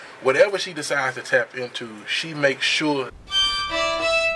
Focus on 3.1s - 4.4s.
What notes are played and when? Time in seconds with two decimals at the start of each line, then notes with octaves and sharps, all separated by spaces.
3.28 D6 G6
3.70 E4 D5
4.01 E5 E6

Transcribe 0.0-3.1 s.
whatever she decides to tap into, she makes sure